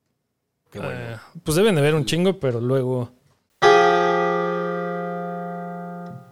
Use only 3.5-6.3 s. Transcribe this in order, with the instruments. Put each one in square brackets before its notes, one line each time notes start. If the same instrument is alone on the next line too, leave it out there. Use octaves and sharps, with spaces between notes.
[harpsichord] F3 G4 G#4 G#5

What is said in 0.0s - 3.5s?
Qué bueno. Eh, pues deben de ver un chingo, pero luego,